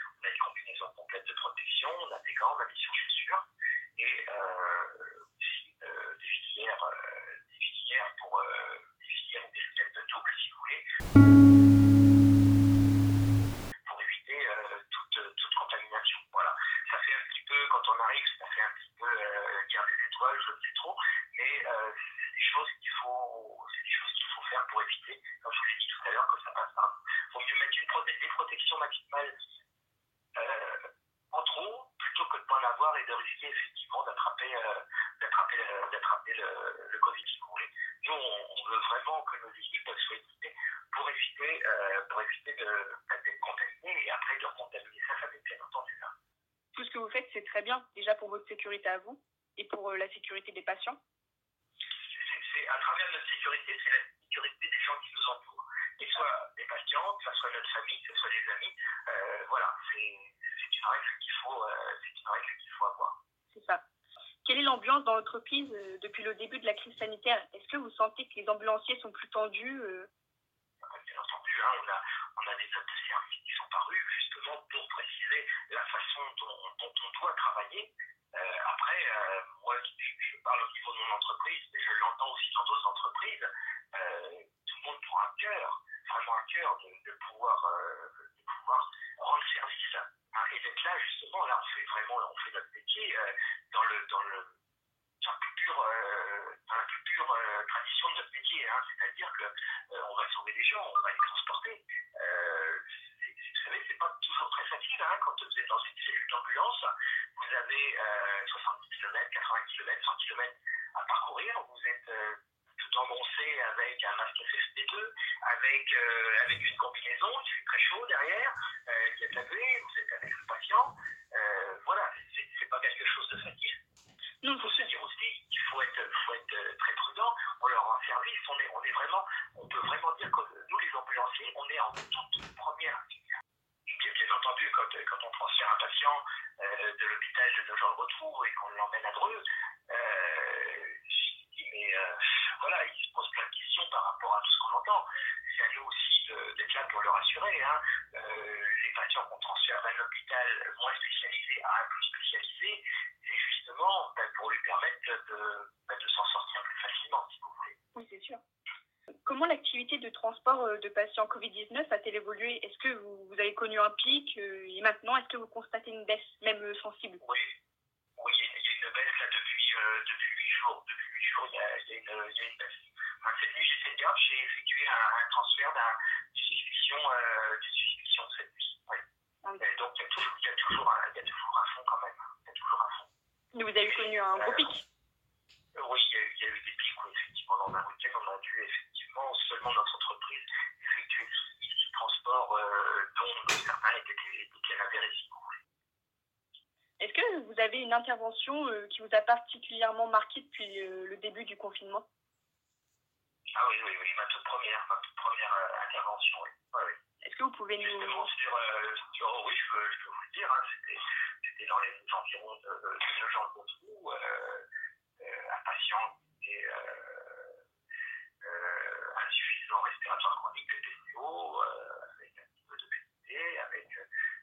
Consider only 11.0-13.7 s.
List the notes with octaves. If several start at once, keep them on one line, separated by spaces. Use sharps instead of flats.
G#2 C#4